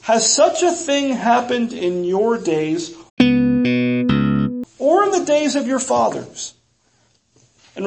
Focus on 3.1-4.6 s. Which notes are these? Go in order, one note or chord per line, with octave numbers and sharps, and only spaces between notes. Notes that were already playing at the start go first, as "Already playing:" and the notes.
C#2 B3
B2
C#2